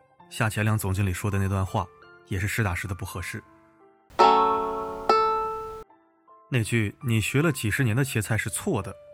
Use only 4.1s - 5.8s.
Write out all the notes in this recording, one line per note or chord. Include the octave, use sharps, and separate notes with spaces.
F#3 A3 C#4 A4
A4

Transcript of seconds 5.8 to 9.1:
那句“你学了几十年的切菜是错的”，